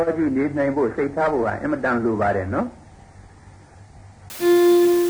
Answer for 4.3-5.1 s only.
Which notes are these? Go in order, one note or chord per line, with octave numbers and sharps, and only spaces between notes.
F4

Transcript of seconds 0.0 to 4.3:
ကြည့်နေနိုင်ဖို့စိတ်ထားဖို့ဟာအင်မတန်လိုပါတယ်နော်